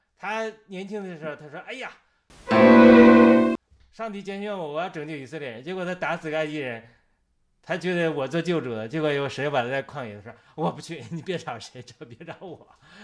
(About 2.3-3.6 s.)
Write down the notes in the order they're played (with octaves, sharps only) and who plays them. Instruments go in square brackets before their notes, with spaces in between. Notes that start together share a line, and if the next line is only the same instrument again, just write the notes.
[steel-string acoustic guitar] A2 [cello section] A#3 D4 F#4 [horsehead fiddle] B4 [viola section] C5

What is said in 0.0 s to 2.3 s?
他年轻的时候他说：“哎呀，